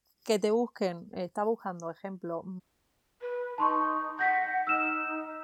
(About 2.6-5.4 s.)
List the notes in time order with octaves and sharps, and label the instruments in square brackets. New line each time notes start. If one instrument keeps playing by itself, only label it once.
[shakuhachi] B4
[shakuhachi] D#4 [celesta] A5 C6 C#6
[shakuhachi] F#5 [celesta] G6 A#6 B6
[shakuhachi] D#4 [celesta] E6 F6 E7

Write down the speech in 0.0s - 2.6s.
que te busquen, está buscando, ejemplo,